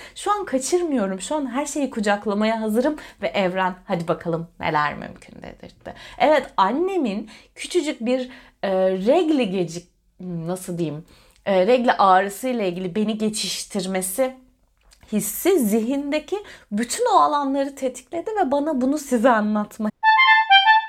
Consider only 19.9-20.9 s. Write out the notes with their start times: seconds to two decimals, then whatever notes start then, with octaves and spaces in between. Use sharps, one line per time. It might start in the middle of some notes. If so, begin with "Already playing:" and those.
20.03 A5
20.16 C6
20.26 A5
20.49 G5
20.65 A5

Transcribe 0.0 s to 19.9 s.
Şu an kaçırmıyorum. Şu an her şeyi kucaklamaya hazırım ve evren hadi bakalım neler mümkün dedirtti. Evet annemin küçücük bir e, regli gecik nasıl diyeyim e, regle ağrısı ile ilgili beni geçiştirmesi hissi zihindeki bütün o alanları tetikledi ve bana bunu size anlatma